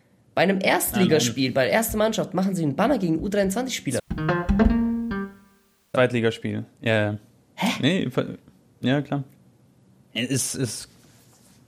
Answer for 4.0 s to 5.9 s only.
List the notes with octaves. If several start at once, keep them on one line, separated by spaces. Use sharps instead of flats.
F3
D#3
F3
G3
A3
C4
A#3
G3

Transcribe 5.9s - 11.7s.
Zweitligaspiel, ja, ja. Hä? Nee, ja, klar. Es ist,